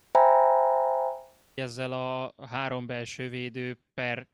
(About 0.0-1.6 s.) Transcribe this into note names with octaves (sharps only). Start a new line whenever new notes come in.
C5 E5 G5 G#5 A#5 B5